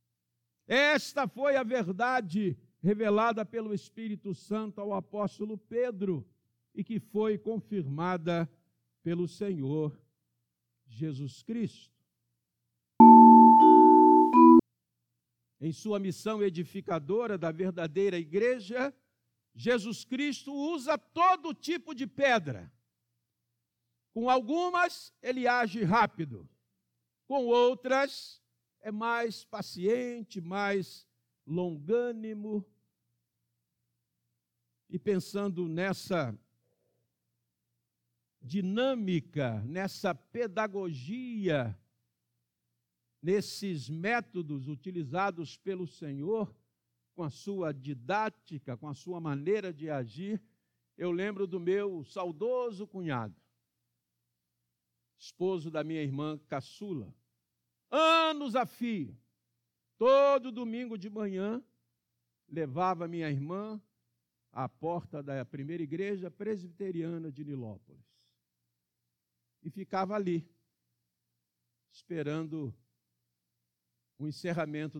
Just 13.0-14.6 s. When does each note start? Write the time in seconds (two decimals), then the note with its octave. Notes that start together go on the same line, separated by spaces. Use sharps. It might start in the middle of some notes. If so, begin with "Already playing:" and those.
Already playing: A#3 D#4 F#4 A5
13.59 B3 D#4 F#4
14.33 B3 E4 B5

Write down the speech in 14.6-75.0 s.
em sua missão edificadora da verdadeira igreja, Jesus Cristo usa todo tipo de pedra. Com algumas, ele age rápido. Com outras, é mais paciente, mais longânimo. E pensando nessa dinâmica, nessa pedagogia, nesses métodos utilizados pelo Senhor, com a sua didática, com a sua maneira de agir, eu lembro do meu saudoso cunhado, esposo da minha irmã caçula, anos a fio, todo domingo de manhã, levava minha irmã à porta da primeira igreja presbiteriana de Nilópolis. E ficava ali, esperando o encerramento